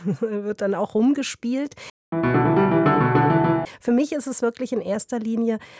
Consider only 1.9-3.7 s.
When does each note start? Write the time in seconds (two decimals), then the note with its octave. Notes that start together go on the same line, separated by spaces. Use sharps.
2.12 E3
2.23 B2
2.34 D3
2.45 E3
2.56 G3
2.71 E3
2.86 D3
3.00 B2
3.15 D3
3.30 E3
3.44 E3